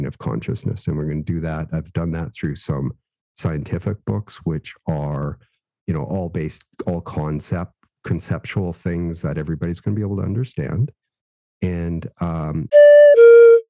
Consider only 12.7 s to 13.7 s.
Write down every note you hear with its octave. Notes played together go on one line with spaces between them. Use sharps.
D5
A#4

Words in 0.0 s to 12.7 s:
of consciousness, and we're going to do that. I've done that through some scientific books, which are you know all based all concept conceptual things that everybody's going to be able to understand. And um,